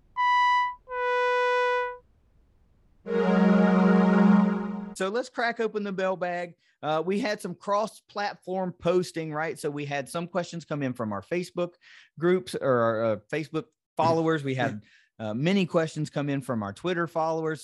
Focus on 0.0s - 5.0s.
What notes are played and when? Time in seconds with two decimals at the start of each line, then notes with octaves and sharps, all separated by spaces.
0.18 B5
0.90 B4
3.04 F#3 G#3 A#4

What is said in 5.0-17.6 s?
So let's crack open the mailbag. Uh, we had some cross platform posting, right? So we had some questions come in from our Facebook groups or our uh, Facebook followers. We had uh, many questions come in from our Twitter followers.